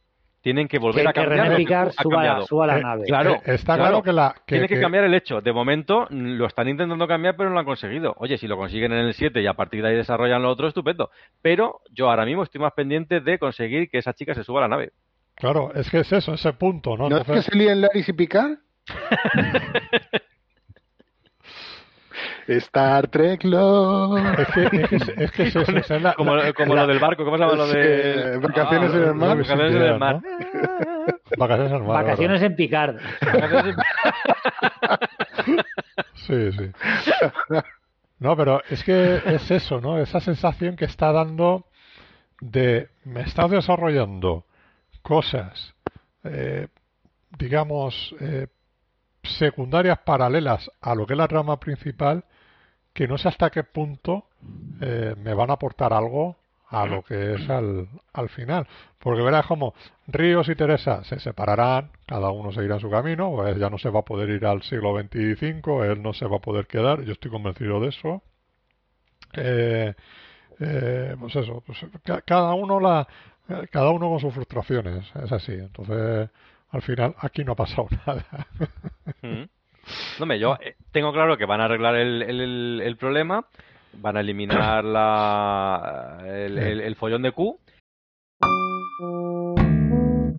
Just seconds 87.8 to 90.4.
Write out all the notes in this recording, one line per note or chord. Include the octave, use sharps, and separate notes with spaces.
F#3 D6
F3
D2 D3 D#3 A3
B3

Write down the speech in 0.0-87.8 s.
Tienen que volver que, a cambiar René que ha suba, suba la Eh, nave. Claro, Eh, está claro. claro que la. Que, Tienen que, que- cambiar el hecho. De momento lo están intentando cambiar, pero no lo han conseguido. Oye, si lo consiguen en el 7 y a partir de ahí desarrollan lo otro, estupendo. Pero yo ahora mismo estoy más pendiente de conseguir que esa chica se suba a la nave. Claro, es que es eso, ese punto, ¿no? ¿No es que se líen Laris y Picard? Star Trek Love. es que es, que es, es que es eso, es la- Como, la- como la- lo del barco, ¿cómo se llama lo de...? Eh, vacaciones en el mar. Vacaciones en el mar. Vacaciones en el mar, Vacaciones en Picard. Sí, sí. No, pero es que es eso, ¿no? Esa sensación que está dando de me estás desarrollando cosas, eh, digamos, eh, secundarias paralelas a lo que es la trama principal, que no sé hasta qué punto eh, me van a aportar algo a lo que es al, al final. Porque verás como Ríos y Teresa se separarán, cada uno seguirá su camino, ya no se va a poder ir al siglo XXV, él no se va a poder quedar, yo estoy convencido de eso. Eh, eh, pues eso, pues ca- cada uno la, cada uno con sus frustraciones, es así. Entonces, al final aquí no ha pasado nada. Mm. No, me, yo eh, tengo claro que van a arreglar el, el- el- el problema, van a eliminar la, el, el- el follón de Q